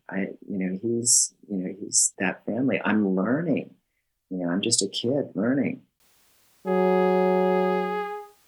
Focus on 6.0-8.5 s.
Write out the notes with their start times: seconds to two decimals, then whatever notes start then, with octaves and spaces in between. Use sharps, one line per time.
6.67 F#3 G#4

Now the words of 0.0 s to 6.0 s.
I, you know, he's, you know, he's that family. I'm learning. You know, I'm just a kid learning.